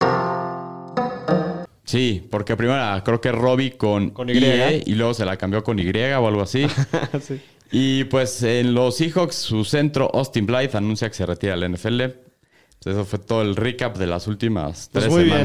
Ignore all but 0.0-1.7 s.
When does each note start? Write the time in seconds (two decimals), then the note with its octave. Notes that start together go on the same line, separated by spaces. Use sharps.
0.01 C3 F3 F#4 A#4
0.97 B3
1.28 D#3 F3